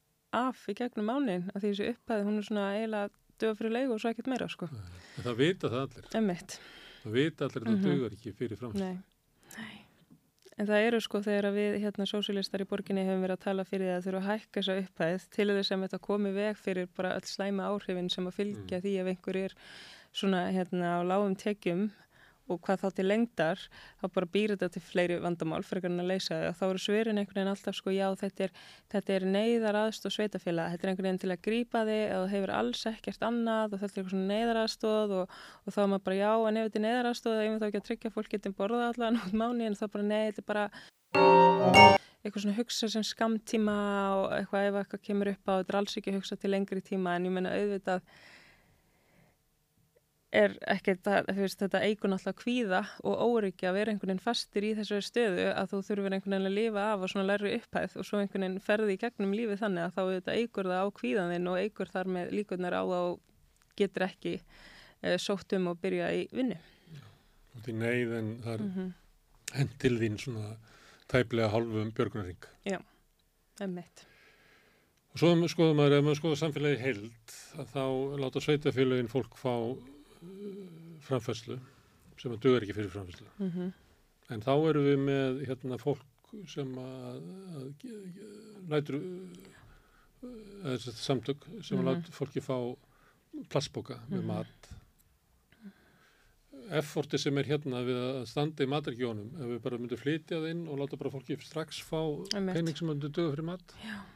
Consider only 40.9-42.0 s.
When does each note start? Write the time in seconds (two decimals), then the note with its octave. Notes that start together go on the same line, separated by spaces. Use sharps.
41.15 F3 C#4 D4 G4 A#5
41.60 C3 F#3 D#5
41.74 G#2 G3 D5 G5 A#5 C#7 F7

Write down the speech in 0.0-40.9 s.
af í gegnum mánin því þessi upphæð hún er svona eiginlega döfa fyrir leigu og svo ekkert meira sko. En það vita það allir. Emmitt. Það vita allir að það Mhm. dugar ekki fyrir framfærslu. Nei. Nei. En það eru sko þegar að við hérna sósilistar í borginni hefum verið að tala fyrir því að þurfa að hækka þessa upphæð til þess að þetta komi veg fyrir bara öll slæma áhrifin sem að fylgja því ef einhver er svona hérna á lágum tekjum og hvað þá til lengdar þá bara býr þetta til fleiri vandamál fyrir að leysa það og þá eru svörin einhvern veginn alltaf sko já þetta er, þetta er neyðar aðstóð sveitafélag, þetta er einhvern veginn til að grípa þig eða þú hefur alls ekkert annað og þetta er eitthvað neyðar aðstóð og, og þá er maður bara já en ef þetta er neyðar aðstóð þá þá ekki að tryggja fólk getur borðað allan út mánu en þá bara nei, þetta er bara